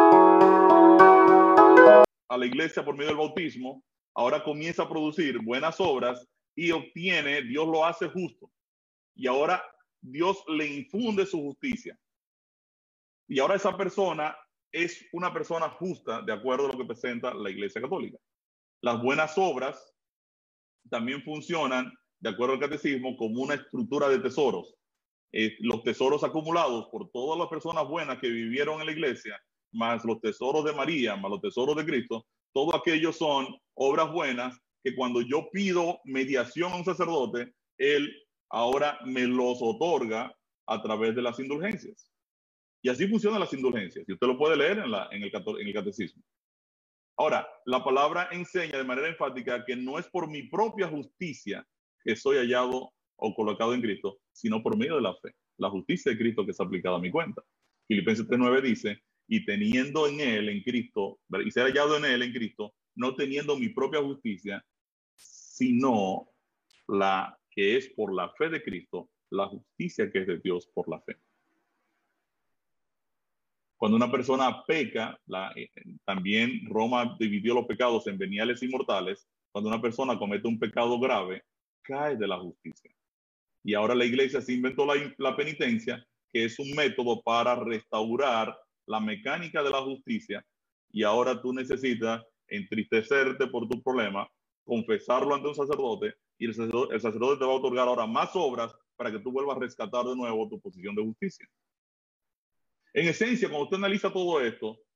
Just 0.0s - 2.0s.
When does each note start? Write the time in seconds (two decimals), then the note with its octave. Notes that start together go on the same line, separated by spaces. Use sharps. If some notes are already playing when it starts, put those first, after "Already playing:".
Already playing: E4 F#4 G#4
0.12 F#3
0.41 F#3
0.70 E4
0.99 F#3 F#4
1.27 F#3
1.57 E4 G#4
1.77 B4
1.86 G#3